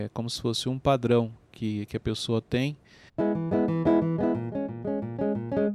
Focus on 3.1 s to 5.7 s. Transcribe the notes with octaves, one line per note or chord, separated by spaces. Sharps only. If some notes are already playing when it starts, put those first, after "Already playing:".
G#3 B3 E4
E3
G#3 B3 E4
E3
G#3 B3 E4
E3
G#3 B3 E4
A#2
G#3 C#4
A#2
G#3 C#4
A#2
G#3 C#4
A#2
G#3 C#4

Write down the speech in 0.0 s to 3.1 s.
É como se fosse um padrão que, que a pessoa tem